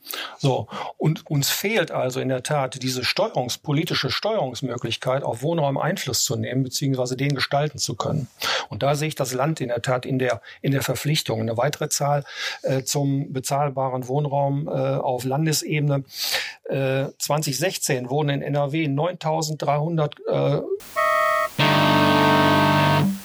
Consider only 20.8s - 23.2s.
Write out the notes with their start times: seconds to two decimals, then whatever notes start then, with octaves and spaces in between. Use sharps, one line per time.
20.97 D#5 E5 C#6
21.59 G2 D3 A3 D#4